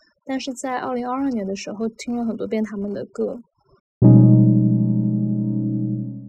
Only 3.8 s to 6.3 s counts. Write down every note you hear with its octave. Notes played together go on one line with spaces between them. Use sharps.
B2 F3 G3 G#3 C#4 D#4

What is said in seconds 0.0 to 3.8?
但是在二零二二年的时候听了很多遍他们的歌。